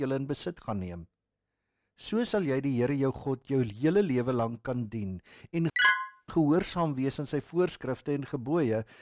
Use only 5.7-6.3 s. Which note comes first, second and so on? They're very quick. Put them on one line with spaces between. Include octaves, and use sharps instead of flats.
B6 F#6 G#6 C6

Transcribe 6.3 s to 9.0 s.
gehoorsaam wees aan sy voorskrifte en gebooie